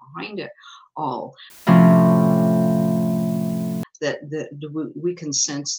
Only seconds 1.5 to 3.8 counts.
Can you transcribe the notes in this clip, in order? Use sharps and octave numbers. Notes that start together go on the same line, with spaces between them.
A2 C3 F3 C#4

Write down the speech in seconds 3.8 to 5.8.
that, that we can sense